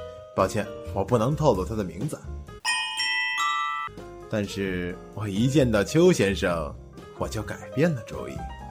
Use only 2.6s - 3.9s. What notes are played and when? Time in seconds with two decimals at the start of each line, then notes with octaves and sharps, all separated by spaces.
2.65 A5 B5 A#6 D#7 G7
2.97 B6 E7 G7
3.38 D6 E6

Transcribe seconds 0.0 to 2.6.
抱歉，我不能透露他的名字。